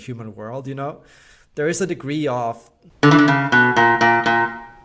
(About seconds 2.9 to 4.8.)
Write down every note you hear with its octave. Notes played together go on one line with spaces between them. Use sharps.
D3
E3
D3
C#3
B2
A#2
A#2
A#2